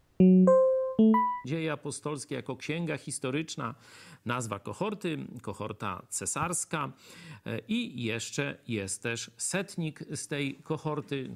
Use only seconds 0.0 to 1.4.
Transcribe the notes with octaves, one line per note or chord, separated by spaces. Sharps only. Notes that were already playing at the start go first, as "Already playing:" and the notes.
F#3
C5
A3
B5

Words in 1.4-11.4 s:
dzieje apostolskie jako księga historyczna. Nazwa kohorty, kohorta cesarska i jeszcze jest też setnik z tej kohorty,